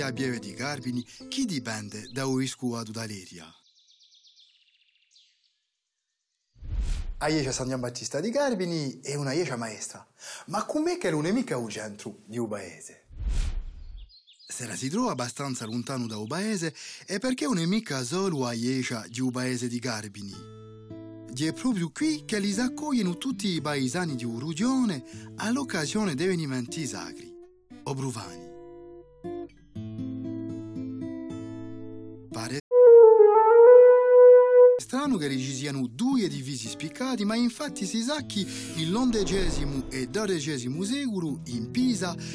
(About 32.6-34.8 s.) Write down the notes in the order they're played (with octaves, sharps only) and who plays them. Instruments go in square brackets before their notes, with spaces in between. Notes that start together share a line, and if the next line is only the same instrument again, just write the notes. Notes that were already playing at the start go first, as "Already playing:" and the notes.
[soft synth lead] B4
A#4
A4
G#4
A4
A#4
B4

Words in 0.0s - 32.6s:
Abieve di Carpini che dipende da un vescovato d'Aleria. La chiesa San Giambattista di Carpini è una chiesa maestra, ma com'è che non è mica il centro di un paese? Se la si trova abbastanza lontano da un paese è perché non è mica solo a Iescia di un paese di Carpini. È proprio qui che li accogliono tutti i paesani di Urugione all'occasione di avvenimenti sacri, o bruvani. Pare